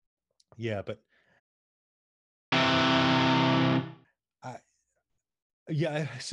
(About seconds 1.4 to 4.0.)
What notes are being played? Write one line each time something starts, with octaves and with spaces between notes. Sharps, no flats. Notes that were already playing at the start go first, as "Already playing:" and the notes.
C3 E3